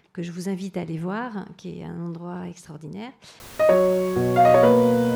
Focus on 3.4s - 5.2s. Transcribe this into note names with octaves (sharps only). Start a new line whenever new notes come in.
D#5
F#3 C#5
B2
F5
D#5
C#5
A#3 B4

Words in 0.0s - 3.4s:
que je vous invite à aller voir, qui est un endroit extraordinaire,